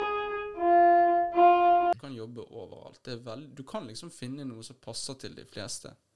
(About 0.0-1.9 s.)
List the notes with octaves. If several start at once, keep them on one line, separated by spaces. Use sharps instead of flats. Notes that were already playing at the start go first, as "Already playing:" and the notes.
Already playing: G#4
F4
F4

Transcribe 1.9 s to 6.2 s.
du kan jobbe overalt. Det er veld, du kan liksom finne noe som passer til de fleste.